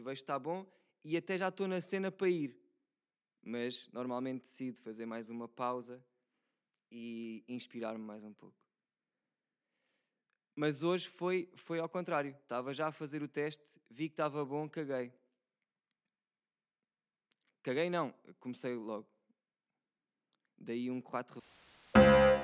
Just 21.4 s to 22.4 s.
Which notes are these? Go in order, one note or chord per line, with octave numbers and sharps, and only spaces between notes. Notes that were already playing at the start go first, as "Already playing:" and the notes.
C#2 C5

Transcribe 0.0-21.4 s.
que está bom e até já estou na cena para ir. Mas normalmente decido fazer mais uma pausa e inspirar-me mais um pouco. Mas hoje foi, foi ao contrário. Estava já a fazer o teste, vi que estava bom, caguei. Caguei não, comecei logo. Daí um 4